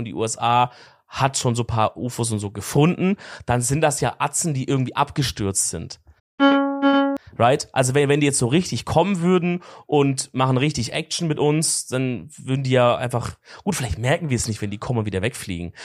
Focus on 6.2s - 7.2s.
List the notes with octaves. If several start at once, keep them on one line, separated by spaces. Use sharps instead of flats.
C#4
C#4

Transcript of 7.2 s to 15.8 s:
Right? Also wenn, wenn die jetzt so richtig kommen würden und machen richtig Action mit uns, dann würden die ja einfach, gut, vielleicht merken wir es nicht, wenn die kommen und wieder wegfliegen.